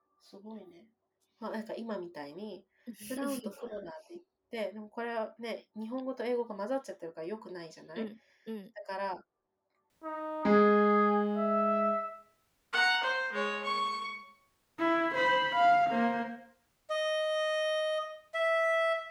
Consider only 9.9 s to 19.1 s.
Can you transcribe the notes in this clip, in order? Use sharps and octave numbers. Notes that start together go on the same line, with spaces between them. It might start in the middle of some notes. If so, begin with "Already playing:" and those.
D#4
G#3 G#4
E5
F#5 A#5
C5
G#3 C#5
C#6
E4
C5 B5
F5
A#3 C5
D#5
E5